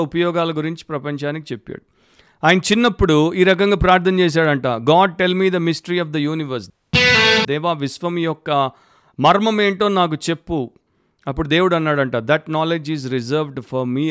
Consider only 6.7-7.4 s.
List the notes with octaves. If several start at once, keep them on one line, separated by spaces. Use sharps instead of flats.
B3
A3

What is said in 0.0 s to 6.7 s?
ఉపయోగాల గురించి ప్రపంచానికి చెప్పాడు. ఆయన చిన్నప్పుడు ఈ రకంగా ప్రార్థన చేశాడంట God tell me the mystery of the universe.